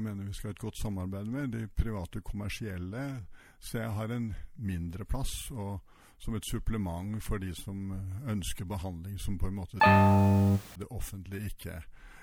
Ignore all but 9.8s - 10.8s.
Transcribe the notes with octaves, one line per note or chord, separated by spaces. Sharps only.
G2 D#5 A5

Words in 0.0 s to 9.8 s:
mener vi skal ha et godt samarbeid med. De private kommersielle så jeg har en mindre plass, og som et supplement for de som ønsker behandling som på en måte